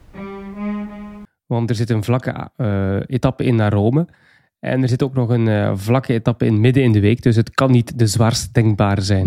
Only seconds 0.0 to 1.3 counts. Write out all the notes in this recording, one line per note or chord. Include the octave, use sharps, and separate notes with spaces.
G3
G#3
G#3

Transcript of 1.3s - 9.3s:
want er zit een vlakke eh, etappe in naar Rome. En er zit ook nog een eh, vlakke etappe in midden in de week. Dus het kan niet de zwaarst denkbare zijn.